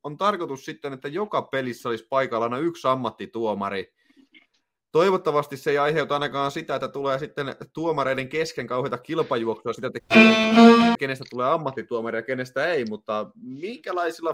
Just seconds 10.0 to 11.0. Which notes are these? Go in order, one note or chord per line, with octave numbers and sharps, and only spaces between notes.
A3
A#3